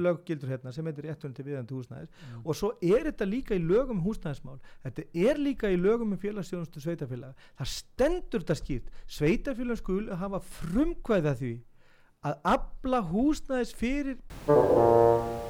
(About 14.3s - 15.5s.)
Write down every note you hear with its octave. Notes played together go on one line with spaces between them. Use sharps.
D3
B2
G2
F2
A#2